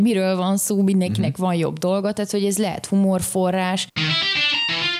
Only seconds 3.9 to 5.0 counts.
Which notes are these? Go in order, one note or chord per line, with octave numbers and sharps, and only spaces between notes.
D#3
E4
G4
D4
A#5
E3
F4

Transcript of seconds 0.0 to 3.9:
miről van szó, mindenkinek mm-hmm. van jobb dolga, tehát hogy ez lehet humorforrás,